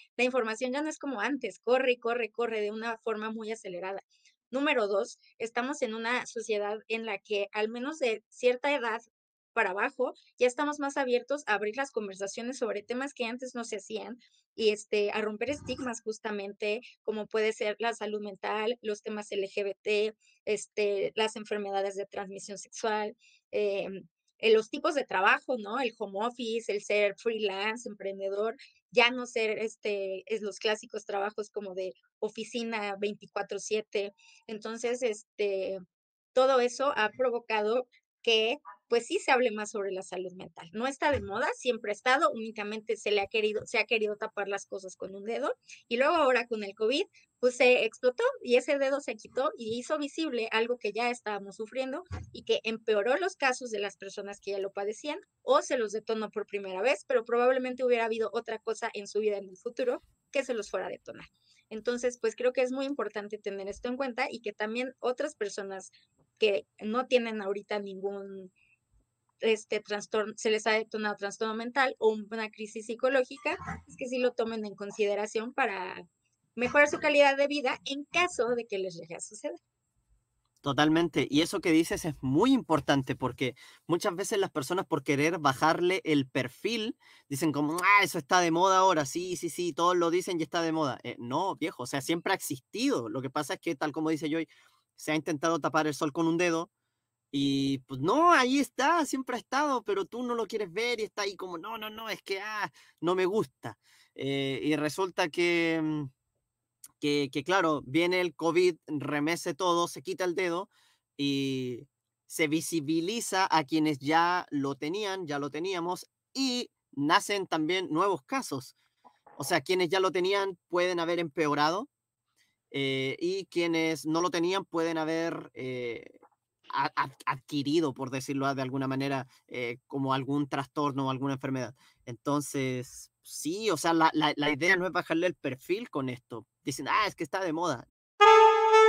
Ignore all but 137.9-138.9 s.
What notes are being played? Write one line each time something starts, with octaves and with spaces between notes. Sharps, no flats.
G#4
A4
A4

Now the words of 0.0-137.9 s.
La información ya no es como antes, corre corre, corre de una forma muy acelerada. Número dos, estamos en una sociedad en la que al menos de cierta edad para abajo, ya estamos más abiertos a abrir las conversaciones sobre temas que antes no se hacían y este, a romper estigmas justamente, como puede ser la salud mental, los temas LGBT, este, las enfermedades de transmisión sexual, eh, los tipos de trabajo, ¿no? El home office, el ser freelance, emprendedor, ya no ser este, es los clásicos trabajos como de oficina 24/7. Entonces, este, todo eso ha provocado que pues sí se hable más sobre la salud mental. No está de moda, siempre ha estado, únicamente se le ha querido, se ha querido tapar las cosas con un dedo y luego ahora con el COVID, pues se explotó y ese dedo se quitó y hizo visible algo que ya estábamos sufriendo y que empeoró los casos de las personas que ya lo padecían o se los detonó por primera vez, pero probablemente hubiera habido otra cosa en su vida en el futuro que se los fuera a detonar. Entonces, pues creo que es muy importante tener esto en cuenta y que también otras personas que no tienen ahorita ningún este trastorno, se les ha detonado trastorno mental o una crisis psicológica, es que sí lo tomen en consideración para mejorar su calidad de vida en caso de que les llegue a suceder. Totalmente. Y eso que dices es muy importante porque muchas veces las personas por querer bajarle el perfil dicen como, ah, eso está de moda ahora, sí, sí, sí, todos lo dicen y está de moda. Eh, no, viejo, o sea, siempre ha existido. Lo que pasa es que, tal como dice Joy, se ha intentado tapar el sol con un dedo y pues no, ahí está, siempre ha estado, pero tú no lo quieres ver y está ahí como, no, no, no, es que, ah, no me gusta. Eh, y resulta que mm, que, claro, viene el COVID, remece todo, se quita el dedo y se visibiliza a quienes ya lo tenían, ya lo teníamos, y nacen también nuevos casos. O sea, quienes ya lo tenían pueden haber empeorado eh, y quienes no lo tenían pueden haber eh, adquirido, por decirlo de alguna manera, eh, como algún trastorno o alguna enfermedad. Entonces, sí, o sea, la, la, idea no es bajarle el perfil con esto. Dicen, ah, es que está de moda.